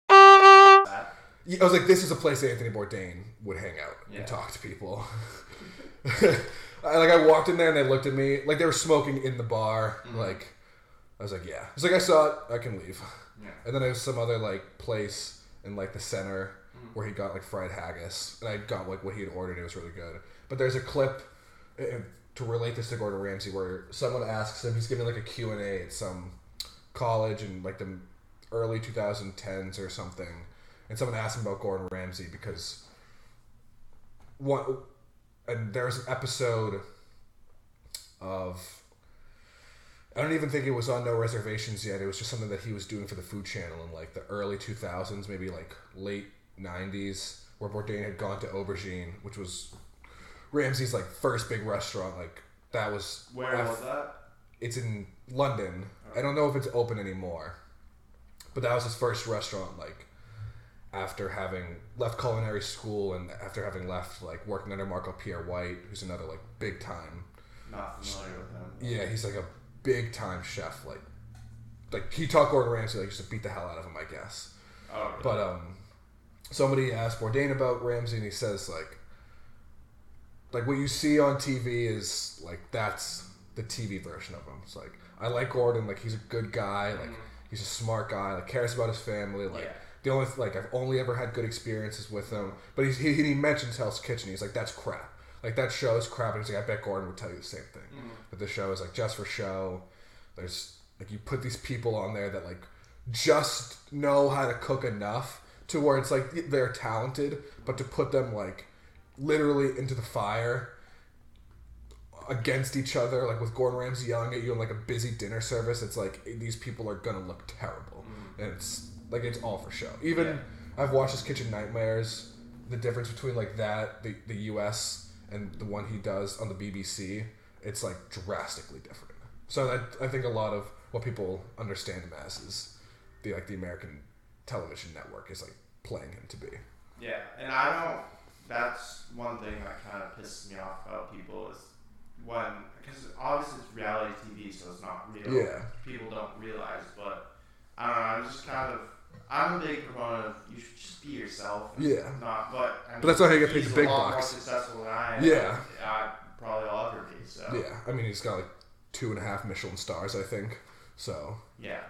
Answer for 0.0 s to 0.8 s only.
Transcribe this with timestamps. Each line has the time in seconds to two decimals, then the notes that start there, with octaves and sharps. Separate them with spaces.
0.10 G4
0.42 G4